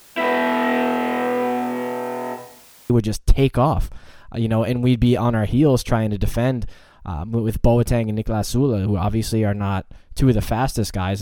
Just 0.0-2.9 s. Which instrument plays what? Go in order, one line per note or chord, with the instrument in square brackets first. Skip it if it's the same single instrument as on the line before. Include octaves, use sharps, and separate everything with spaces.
[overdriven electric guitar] B2 E4 [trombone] B3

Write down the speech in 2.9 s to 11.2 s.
would just take off. Uh, you know, and we'd be on our heels trying to defend um, with Boateng and Nicolas Süle, who obviously are not two of the fastest guys